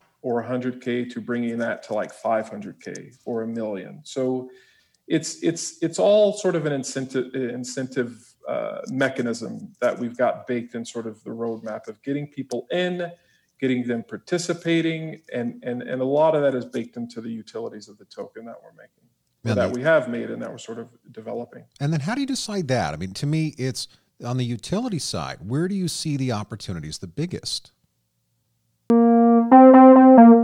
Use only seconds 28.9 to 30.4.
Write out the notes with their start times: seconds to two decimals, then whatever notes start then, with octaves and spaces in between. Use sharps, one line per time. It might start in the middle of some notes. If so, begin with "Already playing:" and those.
Already playing: A#3
29.51 C4
29.74 C4
29.96 C4
30.17 A#3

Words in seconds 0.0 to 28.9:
or 100K to bringing that to like 500K or a million. So it's, it's, it's all sort of an incentive, incentive uh, mechanism that we've got baked in sort of the roadmap of getting people in, getting them participating, and, and, and a lot of that is baked into the utilities of the token that we're making. that we have made and that we're sort of developing. And then how do you decide that? I mean, to me, it's on the utility side, where do you see the opportunities the biggest?